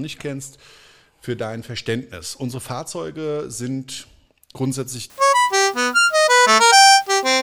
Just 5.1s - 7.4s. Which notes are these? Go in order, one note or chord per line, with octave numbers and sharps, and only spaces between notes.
C#5
B5
G4
B3
F6
D#5
B4
A3
A#4
G5
G4
C4